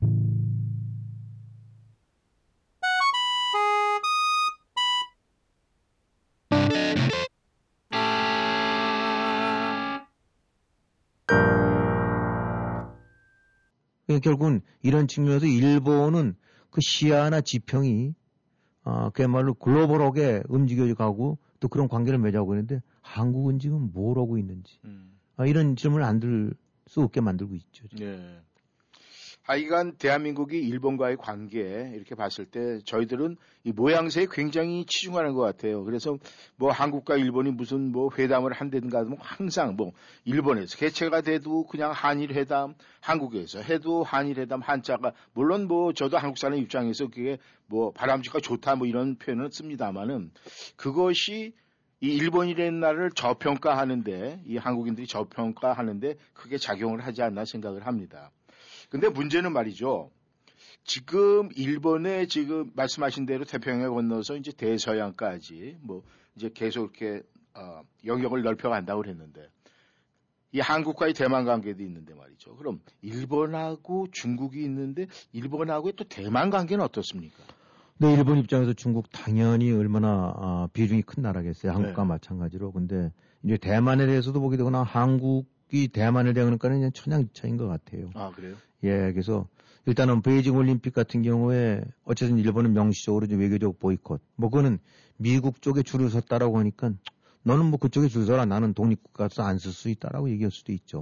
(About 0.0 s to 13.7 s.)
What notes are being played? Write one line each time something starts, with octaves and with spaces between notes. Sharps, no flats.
A2 C#3 E3
F#5
C#6
B5
G#4
D#6
B5
C2 G2 D4
A4 D#5
A2 C3
A4 C5
A3 C#4 G4
A#1 G2 A#4 G6